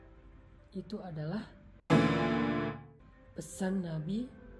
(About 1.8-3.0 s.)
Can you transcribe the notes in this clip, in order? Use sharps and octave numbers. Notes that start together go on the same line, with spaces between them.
D2 A#2 D3 E3 C#4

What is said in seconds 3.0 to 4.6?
pesan Nabi